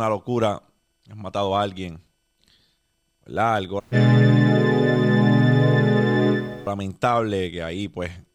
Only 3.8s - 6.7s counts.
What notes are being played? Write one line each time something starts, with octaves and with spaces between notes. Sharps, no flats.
B2 D3 G#3 A6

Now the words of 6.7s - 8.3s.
lamentable que ahí pues